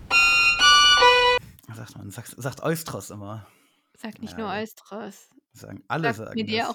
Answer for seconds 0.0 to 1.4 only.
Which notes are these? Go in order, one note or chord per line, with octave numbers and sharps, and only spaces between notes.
D#6 F6
D6 F#6
B4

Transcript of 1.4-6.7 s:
Sagt man. Sagt, sagt Eustros immer. Sagt nicht Ja, nur. Eustros. Sagen, alle Sagt sagen der das.